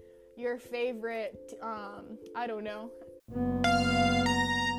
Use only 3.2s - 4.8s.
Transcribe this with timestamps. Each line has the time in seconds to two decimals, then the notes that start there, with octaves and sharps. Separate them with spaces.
3.31 F#1 B3
3.64 F5
4.26 A#5